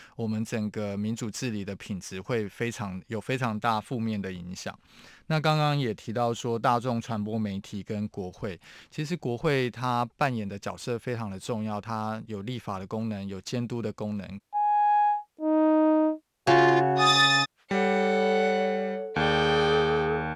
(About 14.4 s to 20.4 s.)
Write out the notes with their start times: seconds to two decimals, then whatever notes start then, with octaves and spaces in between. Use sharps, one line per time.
14.56 G#5
15.41 D#4
16.47 C#3 F4 F#4
16.99 G#5 D#6 A6
17.71 G3 A4 C#5 F#5
19.16 D#2 G#4 D5 G5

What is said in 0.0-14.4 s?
我们整个民主治理的品质会非常有非常大负面的影响。那刚刚也提到说，大众传播媒体跟国会，其实国会它扮演的角色非常的重要，它有立法的功能，有监督的功能。